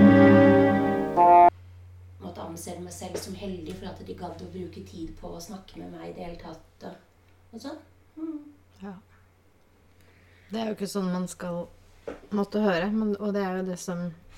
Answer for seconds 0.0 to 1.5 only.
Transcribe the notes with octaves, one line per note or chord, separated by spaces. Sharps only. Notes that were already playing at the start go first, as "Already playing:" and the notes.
Already playing: G#2 D#3 G3 C#4 G4
F3 A#3 F4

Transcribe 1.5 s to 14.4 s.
måtte anse meg selv som heldig for at de gadd å bruke tid på å snakke med meg i det hele tatt. Og sånn. Mm. Ja. Det er jo ikke sånn man skal måtte høre, men, og det er jo det som